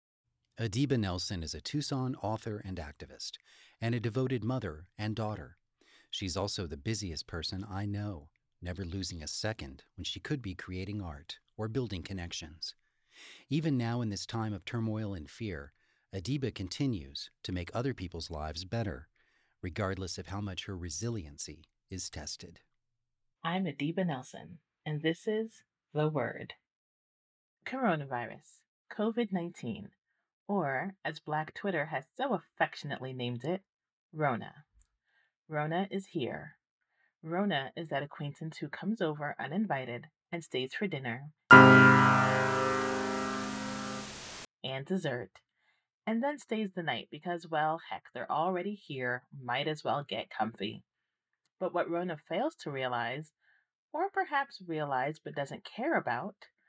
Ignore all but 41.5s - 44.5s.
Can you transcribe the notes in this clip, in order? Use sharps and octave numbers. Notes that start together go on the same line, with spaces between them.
G#2 C3 B5 F6